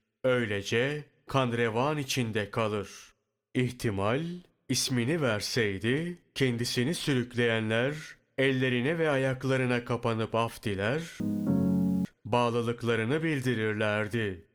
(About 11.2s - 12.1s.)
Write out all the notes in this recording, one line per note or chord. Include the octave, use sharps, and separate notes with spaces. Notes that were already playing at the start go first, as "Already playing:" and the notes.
Already playing: G#2 F3 G#3 B3 D#4
F#2 C#3 F#3 A3 C#4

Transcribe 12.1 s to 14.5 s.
bağlılıklarını bildirirlerdi.